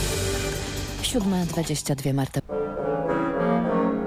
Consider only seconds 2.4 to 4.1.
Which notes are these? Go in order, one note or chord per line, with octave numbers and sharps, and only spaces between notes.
F2 D3 G3
D2 C#3 E3
C#3 E3 G3 C4 E4
F#2 C#3 F3 A#3
G#2 D#3 F#3 A3 C#4